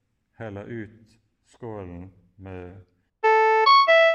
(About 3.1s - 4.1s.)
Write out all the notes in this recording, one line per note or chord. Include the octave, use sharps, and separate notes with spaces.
A4
C#6
E5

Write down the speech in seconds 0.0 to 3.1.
heller ut skålen med